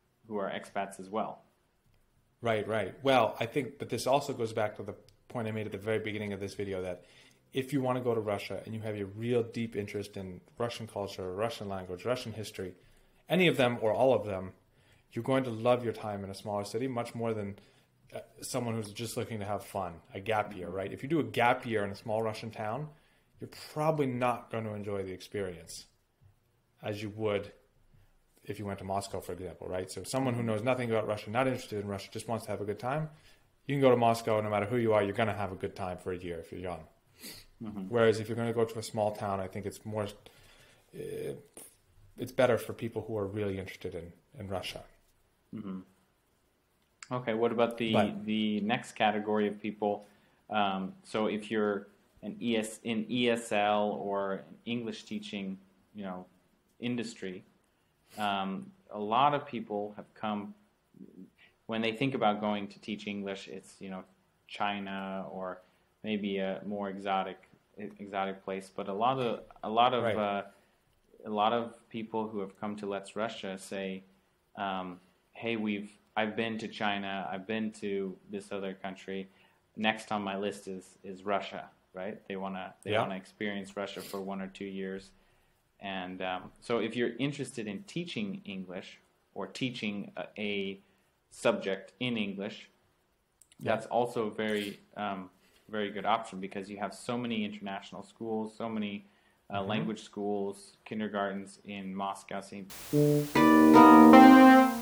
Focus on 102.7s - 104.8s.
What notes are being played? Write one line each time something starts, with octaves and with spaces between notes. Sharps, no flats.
D3
D#2 B4 D5
A#3 B3 A#4
C4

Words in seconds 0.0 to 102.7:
who are expats as well. Right, right. Well, I think, but this also goes back to the point I made at the very beginning of this video that if you want to go to Russia and you have a real deep interest in Russian culture, Russian language, Russian history, any of them or all of them, you're going to love your time in a smaller city much more than uh, someone who's just looking to have fun, a gap year, right? If you do a gap year in a small Russian town, you're probably not going to enjoy the experience as you would if you went to Moscow, for example, right? So someone who knows nothing about Russia, not interested in Russia, just wants to have a good time, you can go to Moscow, no matter who you are, you're going to have a good time for a year if you're young. Mm-hmm. Whereas if you're going to go to a small town, I think it's more, uh, it's better for people who are really interested in, in Russia. Mm-hmm. Okay, what about the but, the next category of people? Um, so if you're an ES in ESL or English teaching, you know, industry, um, a lot of people have come when they think about going to teach English. It's you know China or maybe a more exotic exotic place, but a lot of a lot of right. uh, a lot of people who have come to Let's Russia say, um, "Hey, we've I've been to China, I've been to this other country. Next on my list is is Russia." Right? They wanna they yeah. wanna experience Russia for one or two years, and um, so if you're interested in teaching English or teaching a, a subject in English, yeah. that's also very um, very good option because you have so many international schools, so many uh, mm-hmm. language schools, kindergartens in Moscow, St.